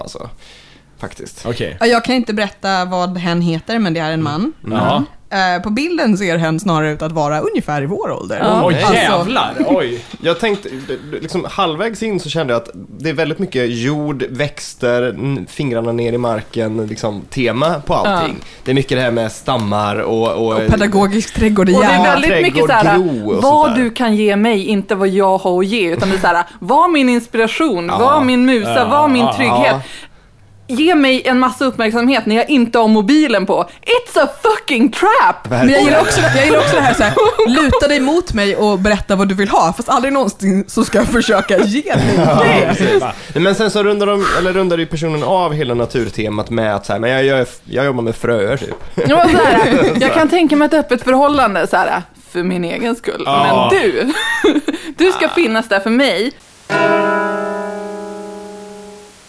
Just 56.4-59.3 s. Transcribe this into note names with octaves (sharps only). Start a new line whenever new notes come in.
G3 G#3 E4